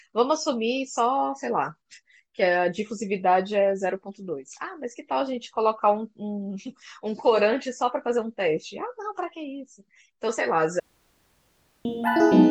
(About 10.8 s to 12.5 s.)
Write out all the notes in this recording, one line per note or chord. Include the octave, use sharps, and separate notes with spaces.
A#3
F5 G#5 A5 B5 F#6
E4 G#4
F#3 G#3 B3 D#4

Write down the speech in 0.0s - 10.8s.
vamos assumir só, sei lá, que a difusividade é 0.2. Ah, mas que tal a gente colocar um, um, um corante só para fazer um teste? Ah, não, para que isso? Então, sei lá,